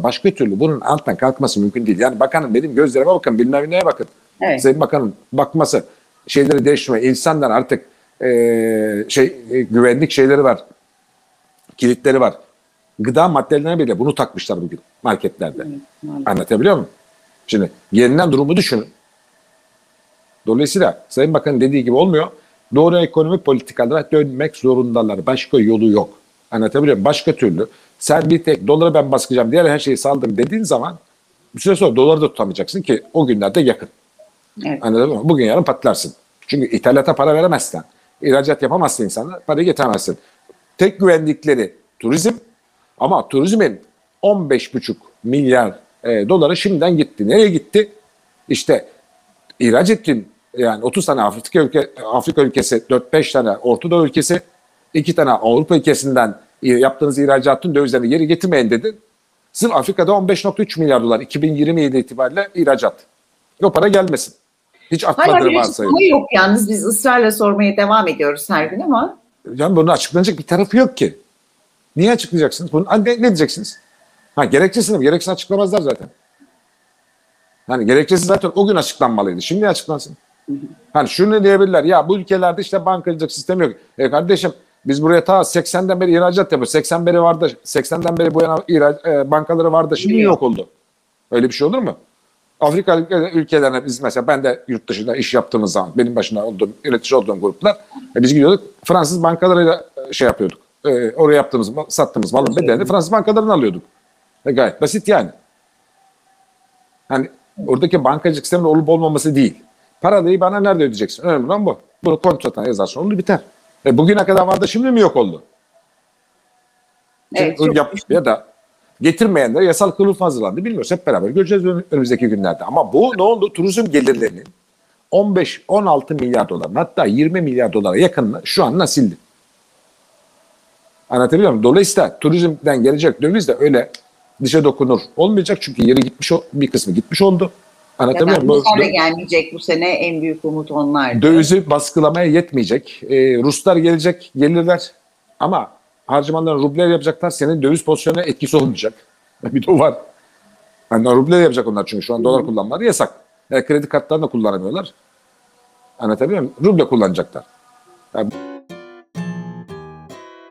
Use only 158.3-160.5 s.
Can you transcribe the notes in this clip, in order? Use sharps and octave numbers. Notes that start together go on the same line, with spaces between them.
C#4 F4 F#4 B4 F#5
B3 F4 D5
A#2 E3 F3 G#4 C5 A5
D#2 G4 G#5
E4 F#4 B4 C5 D#5 E5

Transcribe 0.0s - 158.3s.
başka türlü bunun alttan kalkması mümkün değil. Yani bakanın benim gözlerime bakın bilmem neye bakın. Evet. Sayın Bakan'ın bakması şeyleri değiştirme. insanlar artık eee, şey e, güvenlik şeyleri var. Kilitleri var. Gıda maddelerine bile bunu takmışlar bugün marketlerde. maalesef. Anlatabiliyor muyum? Şimdi gelinen durumu düşünün. Dolayısıyla Sayın Bakan'ın dediği gibi olmuyor. Doğru ekonomik politikalara dönmek zorundalar. Başka yolu yok. Anlatabiliyor muyum? Başka türlü sen bir tek doları ben baskıcam diğer her şeyi saldım dediğin zaman bir süre sonra doları da tutamayacaksın ki o günlerde yakın. Evet. Anladın mı? Bugün yarın patlarsın. Çünkü ithalata para veremezsen, ihracat yapamazsın insanlar, parayı getiremezsin. Tek güvendikleri turizm ama turizmin 15,5 milyar e, doları şimdiden gitti. Nereye gitti? İşte ihraç ettin yani 30 tane Afrika, ülke, Afrika ülkesi, 4-5 tane Orta Doğu ülkesi, 2 tane Avrupa ülkesinden yaptığınız ihracatın dövizlerini geri getirmeyin dedin. Sırf Afrika'da 15.3 milyar dolar 2027 itibariyle ihracat. O para gelmesin. Hiç Hala atmadığı bir varsayılır. açıklama yok yalnız biz ısrarla sormaya devam ediyoruz her gün ama Yani bunun açıklanacak bir tarafı yok ki. Niye açıklayacaksınız? Bunun, ne, ne diyeceksiniz? Ha gerekçesini mi? Gerekçesini açıklamazlar zaten. Hani gerekçesi zaten o gün açıklanmalıydı. Şimdi açıklansın? Hani şunu diyebilirler. Ya bu ülkelerde işte bankacılık sistemi yok. E kardeşim biz buraya ta 80'den beri ihracat yapıyoruz. 80 beri vardı. 80'den beri bu yana ihrac- e, bankaları vardı. Şimdi yok oldu. Öyle bir şey olur mu? Afrika ülke- ülkelerine biz mesela ben de yurt dışında iş yaptığımız zaman benim başında olduğum, üretici olduğum gruplar e, biz gidiyorduk Fransız bankalarıyla e, şey yapıyorduk. E, oraya yaptığımız, sattığımız malın bedelini Fransız bankalarından alıyorduk. E, gayet basit yani. Hani oradaki bankacılık sisteminin olup olmaması değil. Parayı bana nerede ödeyeceksin? Önemli olan bu. Bunu kontratına yazarsın olur biter. E, bugüne kadar vardı şimdi mi yok oldu? evet, yap, ya da getirmeyenlere yasal kılıf hazırlandı. Bilmiyoruz. Hep beraber göreceğiz ön- önümüzdeki günlerde. Ama bu ne oldu? Turizm gelirlerinin 15-16 milyar dolar hatta 20 milyar dolara yakınını şu an sildi. Anlatabiliyor muyum? Dolayısıyla turizmden gelecek döviz de öyle dışa dokunur olmayacak. Çünkü yeri gitmiş o- bir kısmı gitmiş oldu. Anlatabiliyor muyum? bu sene gelmeyecek bu sene en büyük umut onlar. Dövizi baskılamaya yetmeyecek. Ee, Ruslar gelecek, gelirler ama harcamalarını rubler yapacaklar. Senin döviz pozisyonuna etkisi olmayacak. Bir de o var. Yani ruble yapacak onlar çünkü şu an dolar kullanmaları yasak. Yani kredi kartlarını da kullanamıyorlar. Anlatabiliyor muyum? Ruble kullanacaklar. Yani